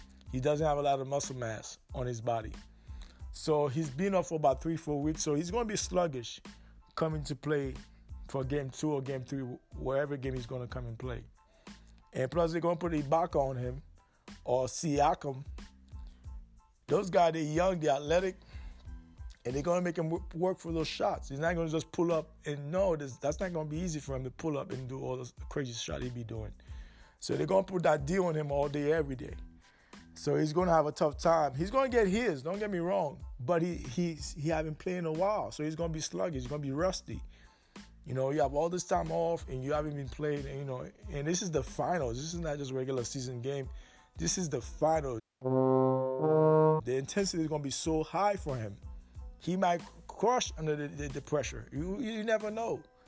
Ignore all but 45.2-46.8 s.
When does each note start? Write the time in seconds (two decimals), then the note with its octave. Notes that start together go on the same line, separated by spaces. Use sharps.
45.44 C3
46.20 D#3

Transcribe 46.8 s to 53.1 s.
The intensity is going to be so high for him. He might crush under the, the, the pressure. You, you never know.